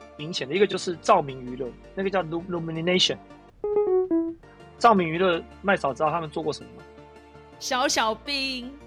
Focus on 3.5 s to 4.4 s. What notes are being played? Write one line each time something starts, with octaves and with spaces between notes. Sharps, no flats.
G#4
G#4
F#4
E4